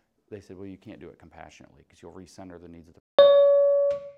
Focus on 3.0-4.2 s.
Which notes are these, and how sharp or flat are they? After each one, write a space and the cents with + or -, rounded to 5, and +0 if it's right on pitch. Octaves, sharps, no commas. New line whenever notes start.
C#5 +35